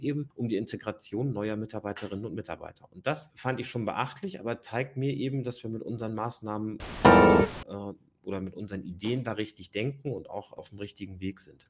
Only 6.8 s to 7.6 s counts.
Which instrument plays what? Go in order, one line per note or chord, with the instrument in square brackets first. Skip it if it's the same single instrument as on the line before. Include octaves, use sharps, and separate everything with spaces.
[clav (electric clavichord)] E2 G#2 F3 [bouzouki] G3 A4 A#4